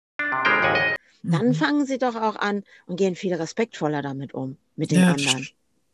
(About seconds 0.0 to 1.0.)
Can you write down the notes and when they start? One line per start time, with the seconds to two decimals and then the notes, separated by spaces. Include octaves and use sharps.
0.19 D4
0.32 C3
0.45 G1 G3 G#3 A#4 C5 G5
0.62 G#1 D#2 F#5 G#5
0.75 D#5